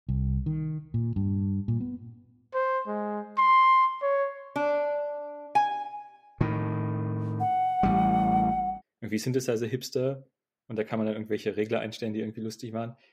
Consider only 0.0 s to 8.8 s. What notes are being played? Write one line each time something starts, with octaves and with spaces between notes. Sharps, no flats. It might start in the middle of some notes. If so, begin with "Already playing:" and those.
C2
D#3
A#2
G2
A#2
B3
C5
G#3
C6
C#5
D4
G#5
A2 D#3
F#5
A1 G3